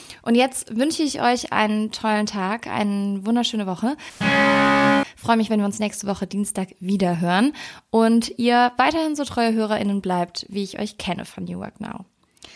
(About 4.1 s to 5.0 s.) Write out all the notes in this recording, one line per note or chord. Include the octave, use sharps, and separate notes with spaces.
G#3 C#4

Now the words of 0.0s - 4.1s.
Und jetzt wünsche ich euch einen tollen Tag, eine wunderschöne Woche.